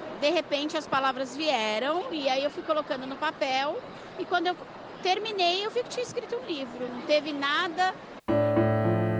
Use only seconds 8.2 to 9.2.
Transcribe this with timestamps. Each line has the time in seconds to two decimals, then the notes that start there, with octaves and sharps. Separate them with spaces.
8.28 A2 D4
8.56 A2
8.84 F3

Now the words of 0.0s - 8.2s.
de repente as palavras vieram e aí eu fui colocando no papel e quando eu terminei eu vi que tinha escrito um livro, não teve nada